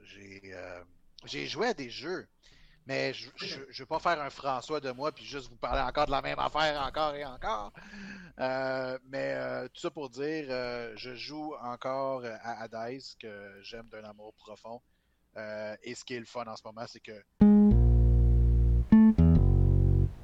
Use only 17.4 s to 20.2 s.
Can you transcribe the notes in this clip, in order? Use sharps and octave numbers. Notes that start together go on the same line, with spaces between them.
G#3
A#1
A3
E2
F#1